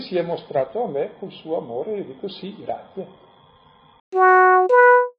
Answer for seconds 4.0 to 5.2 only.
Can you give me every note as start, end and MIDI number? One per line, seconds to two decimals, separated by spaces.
4.14 4.65 66
4.69 5.04 71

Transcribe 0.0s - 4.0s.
si è mostrato a me col suo amore. Io dico sì, grazie.